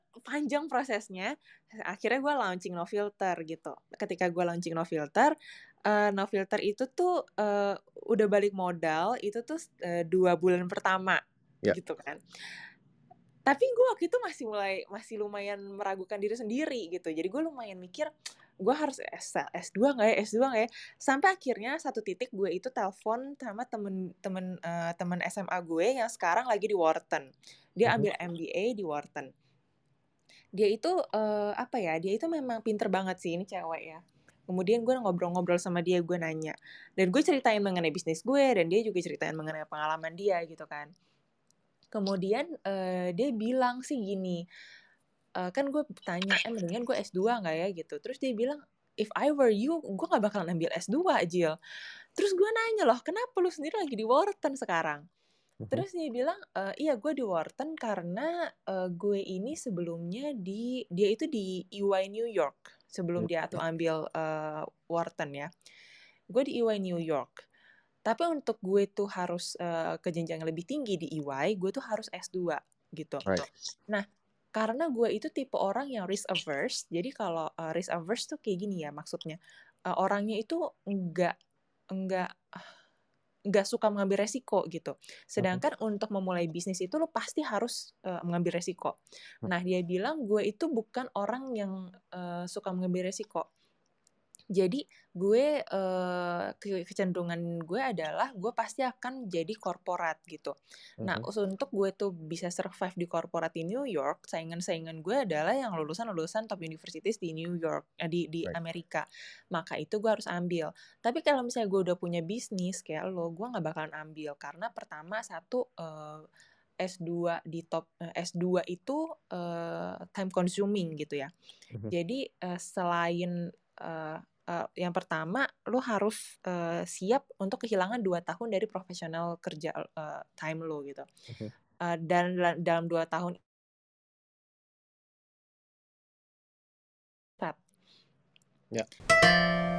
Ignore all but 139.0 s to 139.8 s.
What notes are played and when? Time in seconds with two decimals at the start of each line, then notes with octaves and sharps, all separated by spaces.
139.10 E5
139.22 F3 D5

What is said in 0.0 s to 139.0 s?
panjang prosesnya akhirnya gue launching no filter gitu ketika gue launching no filter uh, no filter itu tuh uh, udah balik modal itu tuh uh, dua bulan pertama yeah. gitu kan tapi gue waktu itu masih mulai masih lumayan meragukan diri sendiri gitu. Jadi gue lumayan mikir gue harus S S2 nggak ya? S2 nggak ya? Sampai akhirnya satu titik gue itu telepon sama temen temen uh, temen SMA gue yang sekarang lagi di Wharton. Dia mhm. ambil MBA di Wharton. Dia itu uh, apa ya? Dia itu memang pinter banget sih ini cewek ya. Kemudian gue ngobrol-ngobrol sama dia, gue nanya. Dan gue ceritain mengenai bisnis gue, dan dia juga ceritain mengenai pengalaman dia gitu kan kemudian uh, dia bilang sih gini uh, kan gue tanya eh mendingan gue S2 nggak ya gitu terus dia bilang if I were you gue nggak bakalan ambil S2 Jill terus gue nanya loh kenapa lu sendiri lagi di Wharton sekarang mhm. Terus dia bilang, e, iya gue di Wharton karena uh, gue ini sebelumnya di dia itu di EY New York sebelum dia tuh ambil uh, Wharton ya. Gue di EY New York. Tapi untuk gue tuh harus uh, ke jenjang yang lebih tinggi di EY, gue tuh harus S2 gitu. Right. Nah, karena gue itu tipe orang yang risk averse, jadi kalau uh, risk averse tuh kayak gini ya maksudnya. Uh, orangnya itu enggak enggak nggak suka mengambil resiko gitu. Sedangkan -huh. untuk memulai bisnis itu lo pasti harus uh, mengambil resiko. Nah dia bilang gue itu bukan orang yang uh, suka mengambil resiko. Jadi gue uh, kecenderungan gue adalah gue pasti akan jadi korporat gitu. Nah, uh untuk gue tuh bisa survive di korporat di New York, saingan-saingan gue adalah yang lulusan-lulusan top universities di New York, eh, di di right. Amerika. Maka itu gue harus ambil. Tapi kalau misalnya gue udah punya bisnis kayak lo, gue nggak bakalan ambil karena pertama satu uh, S2 di top uh, S2 itu uh, time consuming gitu ya. Uh Jadi uh, selain uh, uh, yang pertama lo harus uh, siap untuk kehilangan dua tahun dari profesional kerja uh, time lo gitu okay. uh, dan dalam dua tahun yeah.